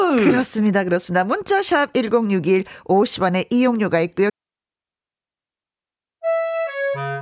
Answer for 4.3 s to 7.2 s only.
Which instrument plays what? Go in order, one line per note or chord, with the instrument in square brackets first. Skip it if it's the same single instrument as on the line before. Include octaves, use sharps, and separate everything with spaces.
[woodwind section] E5
C#5
C#3